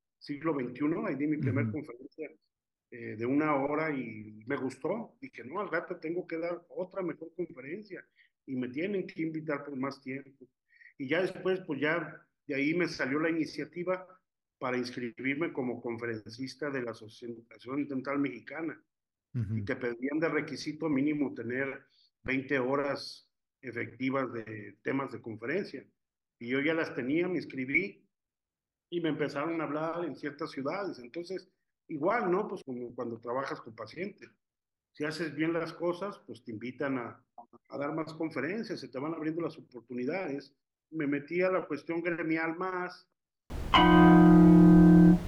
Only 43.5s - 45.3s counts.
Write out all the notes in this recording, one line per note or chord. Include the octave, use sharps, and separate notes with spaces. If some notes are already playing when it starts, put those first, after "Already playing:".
F3 D#4 F#5 B5 C6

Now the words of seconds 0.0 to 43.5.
Siglo XXI, ahí di mi primera conferencia eh, de una hora y me gustó. Dije, no, al rato tengo que dar otra mejor conferencia y me tienen que invitar por más tiempo. Y ya después, pues ya de ahí me salió la iniciativa para inscribirme como conferencista de la Asociación Dental Mexicana. Y te pedían de requisito mínimo tener 20 horas efectivas de temas de conferencia. Y yo ya las tenía, me inscribí y me empezaron a hablar en ciertas ciudades. Entonces, igual, ¿no? Pues como cuando trabajas con pacientes. Si haces bien las cosas, pues te invitan a, a dar más conferencias, se te van abriendo las oportunidades. Me metí a la cuestión gremial más